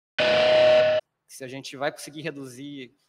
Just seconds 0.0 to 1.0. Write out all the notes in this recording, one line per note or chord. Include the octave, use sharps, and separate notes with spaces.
B4 D5 D#5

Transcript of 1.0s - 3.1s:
Se a gente vai conseguir reduzir